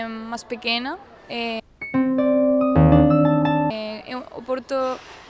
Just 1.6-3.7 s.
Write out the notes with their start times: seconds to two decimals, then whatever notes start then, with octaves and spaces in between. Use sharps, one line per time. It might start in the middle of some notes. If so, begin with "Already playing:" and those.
1.81 C#7
1.94 C4
2.18 D5
2.61 D#6
2.75 D#2
2.92 D4
3.10 E6
3.25 A5
3.45 A5